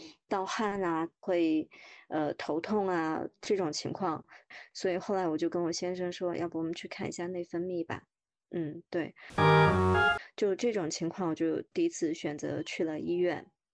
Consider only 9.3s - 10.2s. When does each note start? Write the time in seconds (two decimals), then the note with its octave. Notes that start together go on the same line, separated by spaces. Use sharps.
9.38 G2 D#3 A#4 G#5 D6
9.67 F#2
9.94 G#4 F5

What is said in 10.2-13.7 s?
就这种情况，我就第一次选择去了医院。